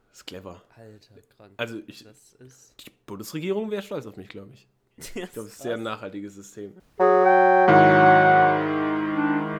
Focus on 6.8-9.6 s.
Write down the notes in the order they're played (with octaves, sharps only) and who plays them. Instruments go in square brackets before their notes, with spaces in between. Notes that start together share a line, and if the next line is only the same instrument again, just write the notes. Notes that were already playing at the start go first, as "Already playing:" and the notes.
[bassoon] F#3 [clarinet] G#4
[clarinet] G5
[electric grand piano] G#2 D#3 E4 [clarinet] F#5
[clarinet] D4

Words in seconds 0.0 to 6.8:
Das ist clever. Alter, krank. Also ich, das ist. die Bundesregierung wäre stolz auf mich, glaube ich. Das Ich glaube, es ist ein sehr nachhaltiges System.